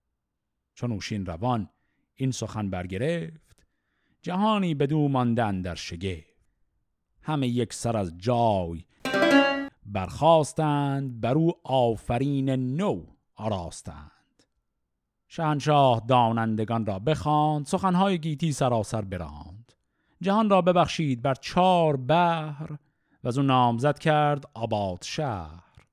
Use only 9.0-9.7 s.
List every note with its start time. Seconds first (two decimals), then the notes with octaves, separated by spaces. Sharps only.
9.05 C4
9.14 G3
9.22 E4
9.31 C#4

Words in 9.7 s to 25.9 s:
برخواستند بر او آفرین نو آراستند. شهنشاه دانندگان را بخواند سخنهای گیتی سراسر براند. جهان را ببخشید بر چار بحر و از او نامزد کرد آباد شهر.